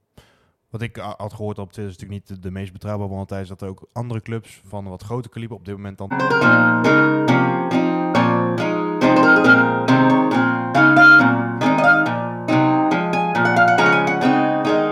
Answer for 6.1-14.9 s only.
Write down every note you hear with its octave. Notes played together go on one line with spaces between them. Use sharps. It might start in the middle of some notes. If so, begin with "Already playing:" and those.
Already playing: C#3 F#3 C4
C5
A#4
A#2 F3 A#3 D#4 C5
C#3 G#3 D#4 A#4
C3 F3 A#3 C#4
F3 C4 D#4
A#2 F3 C4 C#5
F3 G#3 D#4
C3 F3 G#3 C4 D#4 C5
C5
A#4
G#4
A#2 F3 G#3 C4 A#4
C3 D#3 G#3 C4 D#4 C5
C#5
A#2 F3 C4
C#3 G#3 D#4 F5
F5
A#2 F#3 C4
D#3 G#3 C4 D#4 D#5
D#5
F5
A#2 F3
C3 F#3 C4 D#4
F3 G#3
G#5
A#2 F3
F#5
F5
F#5
C#3 F3 G#3 C#4 A#5
F#5
G#5
F#5
C#3 G#3 C4 D#4
D#3 G#3 D#4